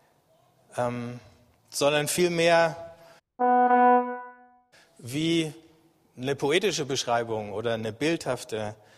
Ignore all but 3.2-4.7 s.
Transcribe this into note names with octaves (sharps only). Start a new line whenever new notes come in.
B3
B3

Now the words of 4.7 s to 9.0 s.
wie eine poetische Beschreibung oder eine bildhafte